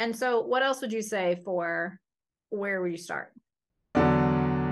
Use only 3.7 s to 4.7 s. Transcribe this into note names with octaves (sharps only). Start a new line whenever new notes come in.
E2 D3 F#3 D5